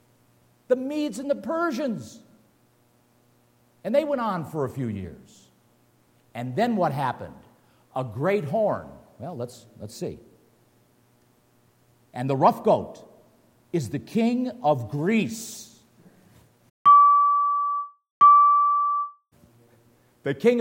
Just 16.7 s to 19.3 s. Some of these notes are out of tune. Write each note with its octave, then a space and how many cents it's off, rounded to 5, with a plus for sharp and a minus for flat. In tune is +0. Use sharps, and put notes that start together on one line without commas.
D6 -30
D6 -20